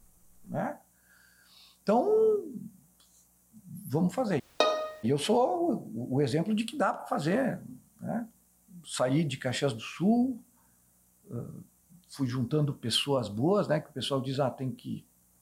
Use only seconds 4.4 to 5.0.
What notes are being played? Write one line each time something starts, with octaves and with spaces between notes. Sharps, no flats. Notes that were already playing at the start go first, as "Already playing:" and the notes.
D#5